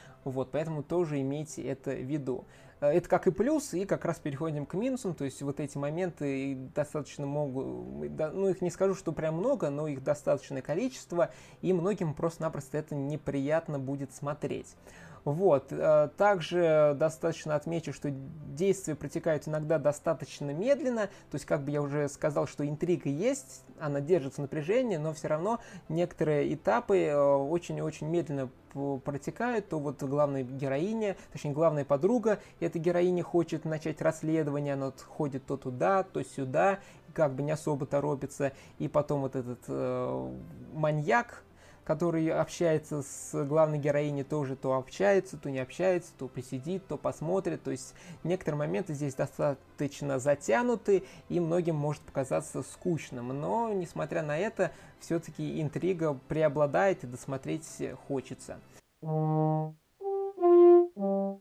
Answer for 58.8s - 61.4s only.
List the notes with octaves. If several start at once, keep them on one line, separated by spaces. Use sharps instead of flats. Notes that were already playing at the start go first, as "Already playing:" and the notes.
D#3
G4
F4
G3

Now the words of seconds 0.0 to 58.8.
Вот, поэтому тоже имейте это в виду. Э, это как и плюс, и как раз переходим к минусам, то есть вот эти моменты достаточно могут, ну их не скажу, что прям много, но их достаточное количество, и многим просто-напросто это неприятно будет смотреть. Вот. Э, также достаточно отмечу, что действия протекают иногда достаточно медленно, то есть, как бы я уже сказал, что интрига есть, она держится напряжение, но все равно некоторые этапы э, очень-очень медленно протекают, то вот главная героиня, точнее главная подруга этой героини хочет начать расследование, она ходит то туда, то сюда, как бы не особо торопится, и потом вот этот э, маньяк, который общается с главной героиней, тоже то общается, то не общается, то посидит, то посмотрит. То есть некоторые моменты здесь достаточно затянуты и многим может показаться скучным. Но, несмотря на это, все-таки интрига преобладает и досмотреть хочется.